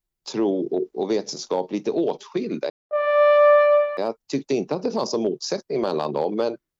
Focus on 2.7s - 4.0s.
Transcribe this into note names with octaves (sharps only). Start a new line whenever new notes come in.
D5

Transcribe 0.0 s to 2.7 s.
tro och, och vetenskap lite åtskilda.